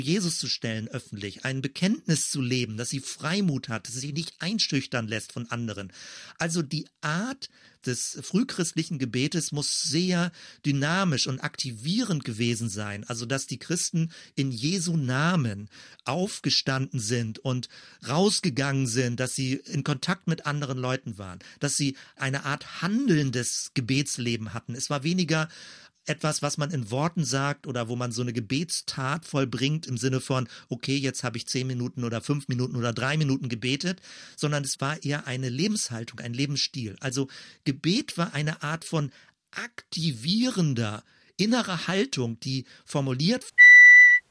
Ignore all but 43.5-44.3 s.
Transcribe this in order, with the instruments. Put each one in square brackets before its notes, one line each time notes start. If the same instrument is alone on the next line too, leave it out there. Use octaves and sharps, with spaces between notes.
[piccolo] B6